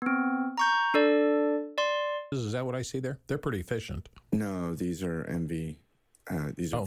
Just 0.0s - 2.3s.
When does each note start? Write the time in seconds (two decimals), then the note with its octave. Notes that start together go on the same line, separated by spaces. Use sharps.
0.02 B3 C4
0.58 A#5 C#6 G6
0.94 D4 A4 D5
1.78 D5 C6